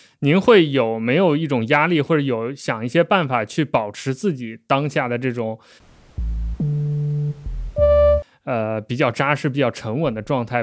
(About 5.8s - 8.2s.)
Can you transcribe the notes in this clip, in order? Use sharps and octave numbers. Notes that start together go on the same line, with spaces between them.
A1
D3
E1
D2 D5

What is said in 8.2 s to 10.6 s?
呃比较扎实、比较沉稳的状态？